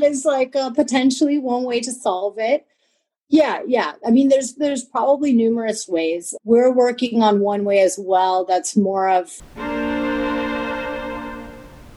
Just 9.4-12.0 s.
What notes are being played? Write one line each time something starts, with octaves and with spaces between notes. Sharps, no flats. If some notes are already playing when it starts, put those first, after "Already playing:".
A#3 D4 A#4 C5